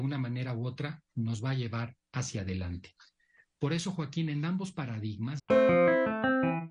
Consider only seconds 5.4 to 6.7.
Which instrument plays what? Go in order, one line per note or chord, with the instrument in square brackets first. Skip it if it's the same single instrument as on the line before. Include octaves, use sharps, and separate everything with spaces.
[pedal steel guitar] A3 [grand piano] C4
[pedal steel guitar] F3
E4
A3
C4
E3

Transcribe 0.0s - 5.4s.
una manera u otra nos va a llevar hacia adelante. Por eso, Joaquín, en ambos paradigmas,